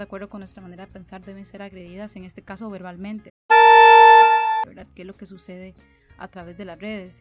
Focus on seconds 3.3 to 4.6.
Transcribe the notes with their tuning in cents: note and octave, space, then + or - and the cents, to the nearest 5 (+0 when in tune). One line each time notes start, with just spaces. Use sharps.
A#4 -5 A5 +0